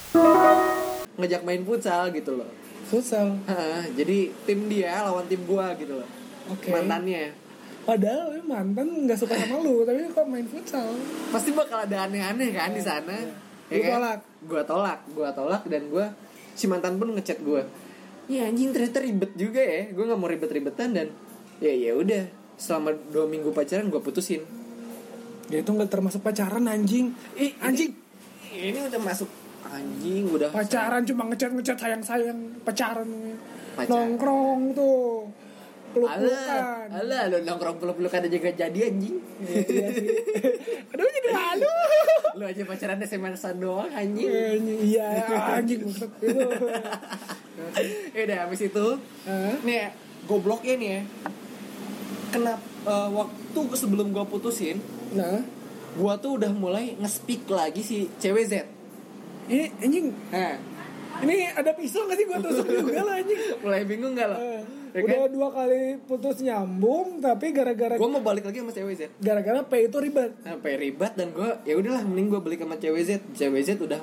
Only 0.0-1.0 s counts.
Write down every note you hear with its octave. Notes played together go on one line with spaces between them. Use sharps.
E4
D#5
F#4
D#5